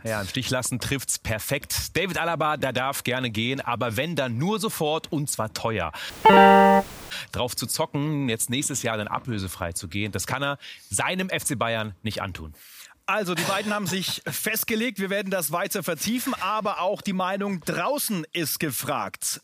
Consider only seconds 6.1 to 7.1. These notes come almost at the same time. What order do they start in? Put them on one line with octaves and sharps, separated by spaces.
A4 G3 A#4 G4